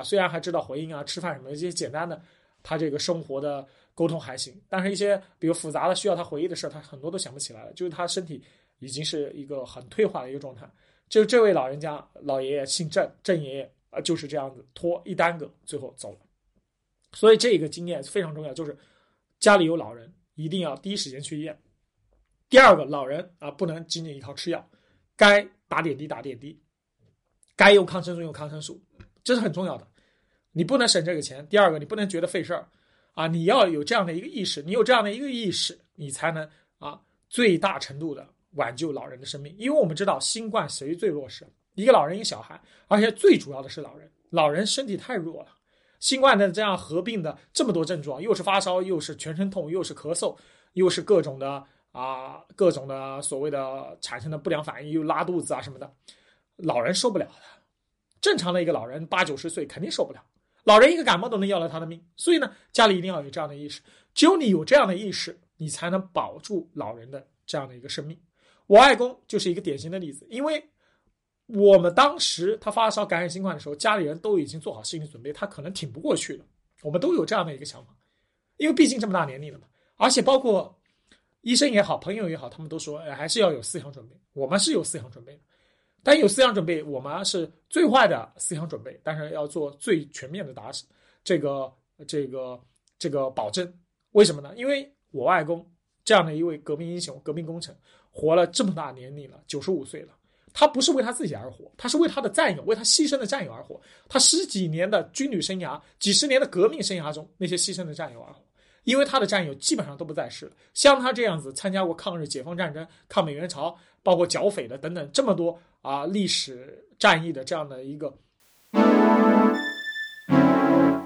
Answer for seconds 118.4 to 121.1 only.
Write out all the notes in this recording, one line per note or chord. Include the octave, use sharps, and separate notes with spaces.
G#3 A3 B3 D4 E4 A4
A6
F#2 D3 C4 C#4 E4